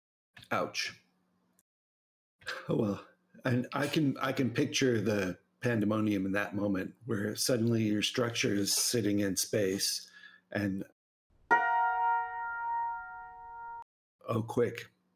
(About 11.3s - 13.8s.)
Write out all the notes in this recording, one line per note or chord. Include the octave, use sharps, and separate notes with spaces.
A#4 F#5